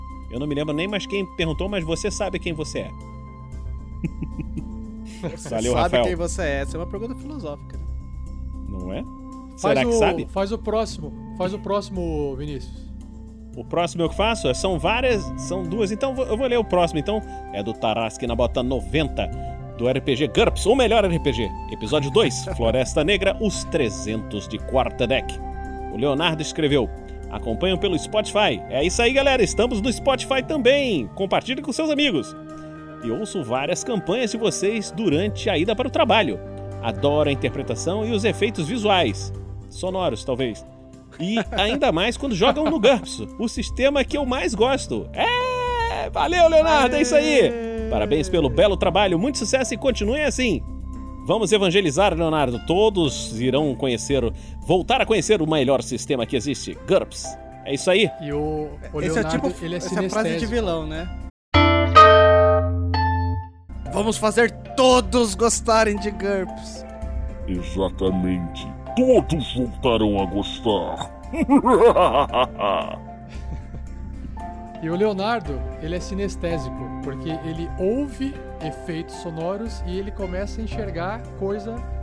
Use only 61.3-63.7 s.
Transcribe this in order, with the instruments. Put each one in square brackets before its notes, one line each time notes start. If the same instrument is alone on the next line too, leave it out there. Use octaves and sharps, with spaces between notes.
[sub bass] F2 [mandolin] D4 E4
[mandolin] A3 D#5 G5
A5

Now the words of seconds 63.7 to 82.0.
Vamos fazer todos gostarem de GURPS. Exatamente. Todos voltarão a gostar. E o Leonardo, ele é sinestésico, porque ele ouve efeitos sonoros e ele começa a enxergar coisa